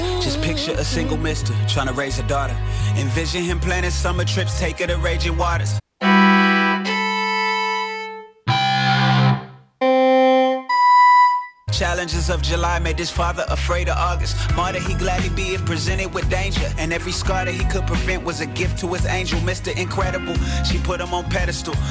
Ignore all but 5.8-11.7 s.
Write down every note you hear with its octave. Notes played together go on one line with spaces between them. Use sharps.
G3 E4 F#4 G4 B4
A4 B5
C2 G5
C4
B5